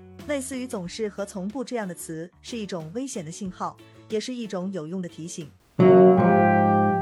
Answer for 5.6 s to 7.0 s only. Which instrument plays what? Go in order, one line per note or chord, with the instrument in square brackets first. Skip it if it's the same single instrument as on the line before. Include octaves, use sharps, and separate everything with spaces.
[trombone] F#2 [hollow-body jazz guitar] F#3 A#3
[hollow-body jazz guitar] G#2 F3 [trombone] G4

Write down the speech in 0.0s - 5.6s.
类似于“总是”和“从不”这样的词，是一种危险的信号，也是一种有用的提醒。